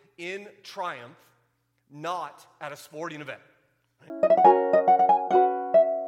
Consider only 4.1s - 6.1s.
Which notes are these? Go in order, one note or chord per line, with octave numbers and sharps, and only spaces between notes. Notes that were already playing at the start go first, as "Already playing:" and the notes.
Already playing: C#4 E4
D#5
E5
F#5
C#4 F#4 A#4 G#5
D#5
F#5
F#5
G#5
C#4 F#4 B4 F#5
E5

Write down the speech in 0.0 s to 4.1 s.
in triumph, not at a sporting event?